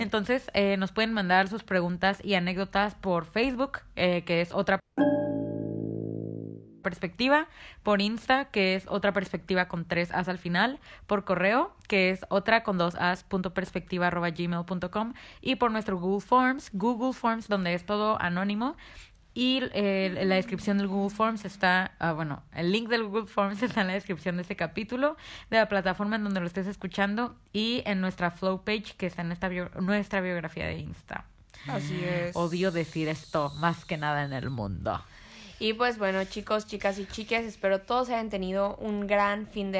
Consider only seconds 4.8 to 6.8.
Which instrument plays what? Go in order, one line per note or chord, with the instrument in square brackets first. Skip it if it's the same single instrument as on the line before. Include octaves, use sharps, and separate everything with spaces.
[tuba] A1 [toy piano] C#4 D4 D5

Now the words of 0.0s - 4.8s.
Entonces eh, nos pueden mandar sus preguntas y anécdotas por Facebook, eh, que es otra